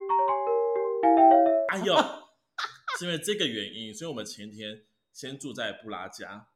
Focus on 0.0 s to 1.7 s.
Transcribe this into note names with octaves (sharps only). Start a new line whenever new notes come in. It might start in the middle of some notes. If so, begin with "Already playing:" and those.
Already playing: G4
A#5 C#6
C#5
G#5 C6
A#4
G4
E4 F5 G#5
E5 G5
C#5 F5
E5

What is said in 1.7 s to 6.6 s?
哎呦，是因为这个原因，所以我们前天先住在布拉加。